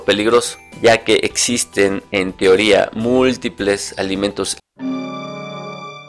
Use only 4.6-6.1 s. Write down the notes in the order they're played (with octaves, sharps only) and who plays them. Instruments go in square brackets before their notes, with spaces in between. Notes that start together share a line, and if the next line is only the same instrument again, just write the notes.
[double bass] D3 [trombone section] F#3 G#3 [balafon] C4 [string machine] D6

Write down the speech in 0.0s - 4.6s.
peligroso, ya que existen en teoría múltiples alimentos